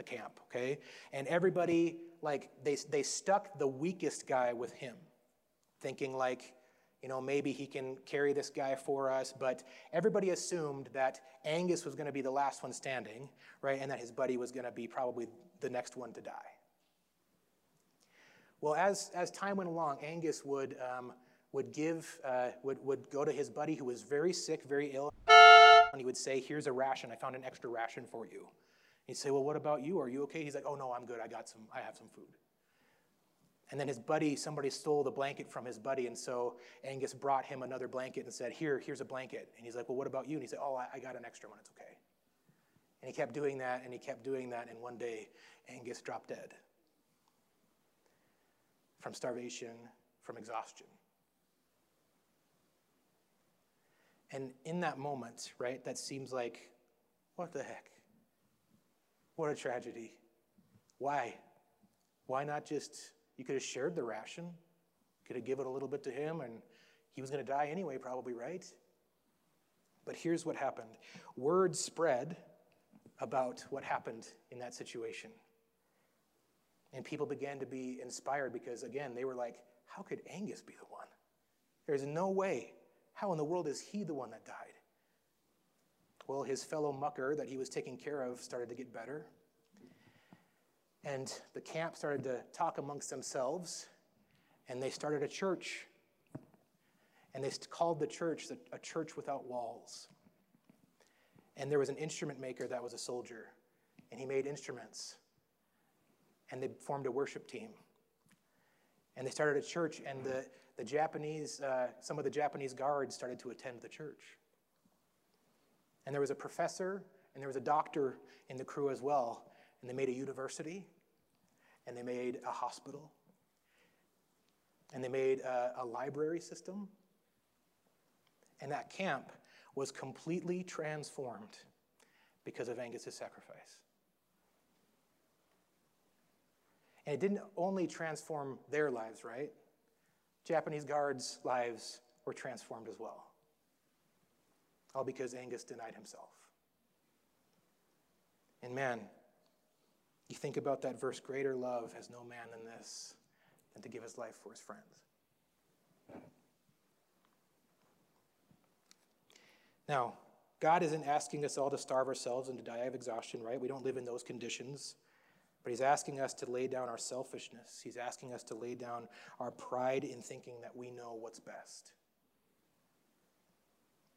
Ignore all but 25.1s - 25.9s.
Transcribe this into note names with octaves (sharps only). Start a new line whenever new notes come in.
A4 F5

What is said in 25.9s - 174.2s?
and he would say, Here's a ration. I found an extra ration for you. He'd say, Well, what about you? Are you okay? He's like, Oh, no, I'm good. I got some, I have some food. And then his buddy, somebody stole the blanket from his buddy, and so Angus brought him another blanket and said, Here, here's a blanket. And he's like, Well, what about you? And he said, Oh, I, I got an extra one, it's okay. And he kept doing that, and he kept doing that, and one day Angus dropped dead from starvation, from exhaustion. And in that moment, right, that seems like, what the heck? What a tragedy. Why? Why not just you could have shared the ration, could have given a little bit to him, and he was going to die anyway, probably, right? But here's what happened word spread about what happened in that situation. And people began to be inspired because, again, they were like, how could Angus be the one? There's no way. How in the world is he the one that died? Well, his fellow mucker that he was taking care of started to get better. And the camp started to talk amongst themselves, and they started a church. And they called the church a church without walls. And there was an instrument maker that was a soldier, and he made instruments. And they formed a worship team. And they started a church, and the, the Japanese, uh, some of the Japanese guards started to attend the church. And there was a professor and there was a doctor in the crew as well. And they made a university and they made a hospital, and they made a, a library system. And that camp was completely transformed because of Angus's sacrifice. And it didn't only transform their lives, right? Japanese guards' lives were transformed as well. All because Angus denied himself. And man, you think about that verse greater love has no man than this, than to give his life for his friends. Now, God isn't asking us all to starve ourselves and to die of exhaustion, right? We don't live in those conditions. But He's asking us to lay down our selfishness. He's asking us to lay down our pride in thinking that we know what's best.